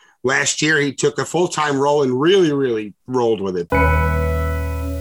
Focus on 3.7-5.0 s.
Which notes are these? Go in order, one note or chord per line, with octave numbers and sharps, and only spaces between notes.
D#1 C#4 B4 E5 C#7